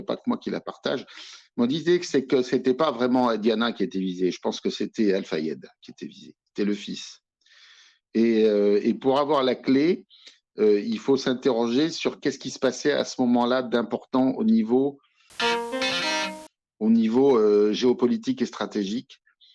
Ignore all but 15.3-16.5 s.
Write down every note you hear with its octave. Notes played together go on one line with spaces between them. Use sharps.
F3 A#3
C4
G3
F3
G3 D#4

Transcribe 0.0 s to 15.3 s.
pas que moi qui la partage. Mon idée, c'est que c'était pas vraiment Diana qui était visée. Je pense que c'était Al-Fayed qui était visé. C'était le fils. Et, euh, et pour avoir la clé, euh, il faut s'interroger sur qu'est-ce qui se passait à ce moment-là d'important au niveau